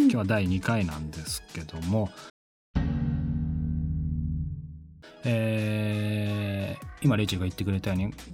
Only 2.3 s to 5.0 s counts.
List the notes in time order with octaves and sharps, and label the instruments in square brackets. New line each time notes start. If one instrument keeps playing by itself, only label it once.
[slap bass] F#1 D#2 C#3 A#3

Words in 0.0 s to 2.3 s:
今日は第2回なんですけども、